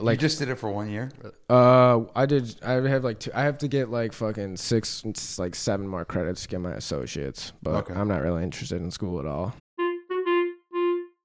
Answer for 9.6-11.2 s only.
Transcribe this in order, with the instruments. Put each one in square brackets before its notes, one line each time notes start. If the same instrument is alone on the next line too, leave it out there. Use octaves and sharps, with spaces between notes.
[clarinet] F4
F#4
F4
F4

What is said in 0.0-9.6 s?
like you just did it for one year. uh, I did. I have like two. I have to get like fucking six, like seven more credits to get my associates. But Okay. I'm not really interested in school at all,